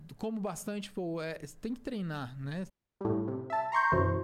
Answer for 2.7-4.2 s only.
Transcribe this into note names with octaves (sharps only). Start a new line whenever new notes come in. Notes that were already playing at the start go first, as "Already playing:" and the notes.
A2 G3
C3
E5 A5
A#5 C6 C#6 G6
F#2 B2 E3 C5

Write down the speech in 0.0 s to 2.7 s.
como bastante, pô, é, você tem que treinar, né?